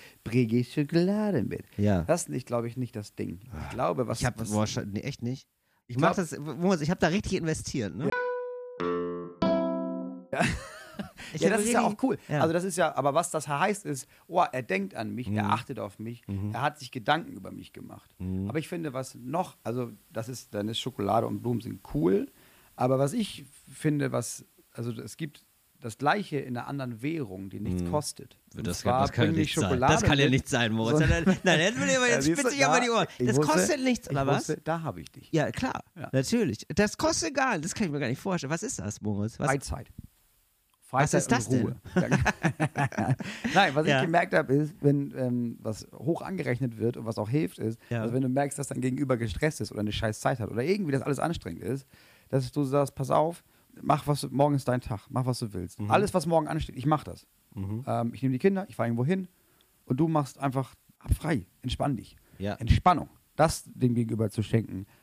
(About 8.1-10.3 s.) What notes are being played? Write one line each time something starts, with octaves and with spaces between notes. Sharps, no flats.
B4
F2
F#3 C4 E4